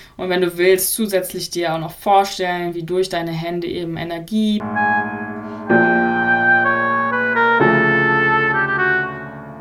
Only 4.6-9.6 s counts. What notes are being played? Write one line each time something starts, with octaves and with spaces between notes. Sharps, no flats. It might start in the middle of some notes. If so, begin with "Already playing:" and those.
Already playing: A#1 G#2 A3
G#5
A#1 A#2 F3 G5
C#5
B4
A#4
D2 C#3 F3 A4
G4
G4
F#4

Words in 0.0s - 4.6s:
Und wenn du willst, zusätzlich dir auch noch vorstellen, wie durch deine Hände eben Energie,